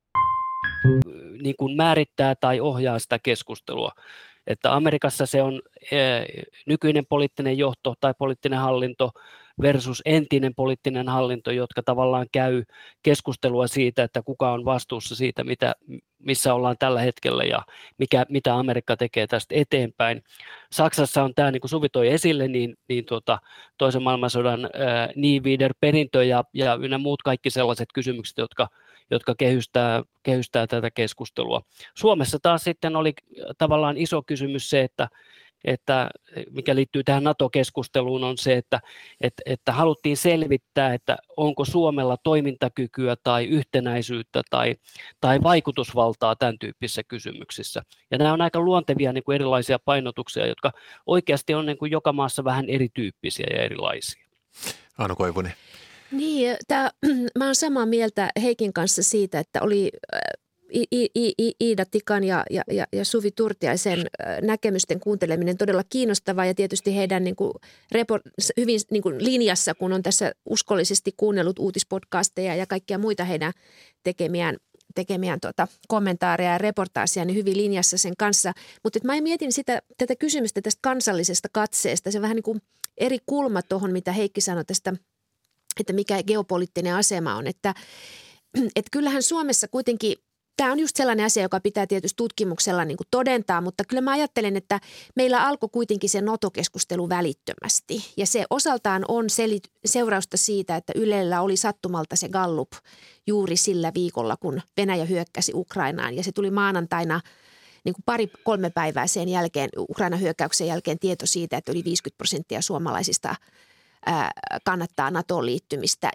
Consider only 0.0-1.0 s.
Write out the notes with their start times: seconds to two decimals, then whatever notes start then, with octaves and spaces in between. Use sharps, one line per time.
0.15 C6
0.64 G#6
0.85 C3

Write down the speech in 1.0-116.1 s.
niin kuin määrittää tai ohjaa sitä keskustelua. Että Amerikassa se on nykyinen poliittinen johto tai poliittinen hallinto versus entinen poliittinen hallinto, jotka tavallaan käy keskustelua siitä, että kuka on vastuussa siitä, mitä, missä ollaan tällä hetkellä ja mikä, mitä Amerikka tekee tästä eteenpäin. Saksassa on tämä, niin kuin Suvi toi esille, niin, niin tuota, toisen maailmansodan ää, perintö ja, ja ynnä muut kaikki sellaiset kysymykset, jotka, jotka kehystää, kehystää tätä keskustelua. Suomessa taas sitten oli tavallaan iso kysymys se, että että mikä liittyy tähän NATO-keskusteluun, on se, että, että, että haluttiin selvittää, että onko Suomella toimintakykyä tai yhtenäisyyttä tai, tai vaikutusvaltaa tämän tyyppisissä kysymyksissä. Ja nämä on aika luontevia niin kuin erilaisia painotuksia, jotka oikeasti on niin kuin joka maassa vähän erityyppisiä ja erilaisia. Anu Koivunen. Niin, tämä, mä olen samaa mieltä Heikin kanssa siitä, että oli I, I, Iida Tikan ja, ja, ja Suvi Turtiaisen näkemysten kuunteleminen todella kiinnostavaa ja tietysti heidän niin kuin report, hyvin niin kuin linjassa, kun on tässä uskollisesti kuunnellut uutispodcasteja ja kaikkia muita heidän tekemiään tekemiään tuota, kommentaareja ja reportaasia, niin hyvin linjassa sen kanssa. Mutta mä mietin sitä, tätä kysymystä tästä kansallisesta katseesta. Se on vähän niin kuin eri kulma tuohon, mitä Heikki sanoi tästä, että mikä geopoliittinen asema on. Että, että kyllähän Suomessa kuitenkin Tämä on just sellainen asia, joka pitää tietysti tutkimuksella niin kuin todentaa, mutta kyllä mä ajattelen, että meillä alkoi kuitenkin se notokeskustelu välittömästi. Ja se osaltaan on selit- seurausta siitä, että Ylellä oli sattumalta se Gallup juuri sillä viikolla, kun Venäjä hyökkäsi Ukrainaan. Ja se tuli maanantaina niin kuin pari-kolme päivää sen jälkeen, Ukrainan hyökkäyksen jälkeen tieto siitä, että yli 50 prosenttia suomalaisista kannattaa NATOon liittymistä.